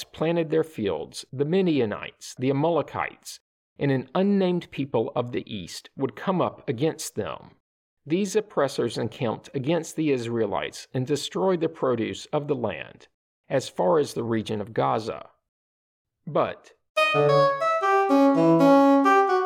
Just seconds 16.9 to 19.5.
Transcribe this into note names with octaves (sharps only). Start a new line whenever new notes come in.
D#5
D3
C#5
E5
G4
C#4
E3
C#4
G4
F#4